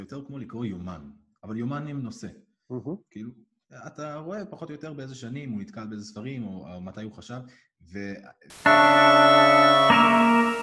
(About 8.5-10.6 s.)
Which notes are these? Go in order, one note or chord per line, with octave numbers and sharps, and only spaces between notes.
C#3 D4 E5 C#6
A#3 A#4 E5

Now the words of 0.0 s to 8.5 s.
יותר כמו לקרוא יומן, אבל יומן עם נושא. Mm-hmm. כאילו, אתה רואה פחות או יותר באיזה שנים הוא נתקל באיזה ספרים, או, או מתי הוא חשב,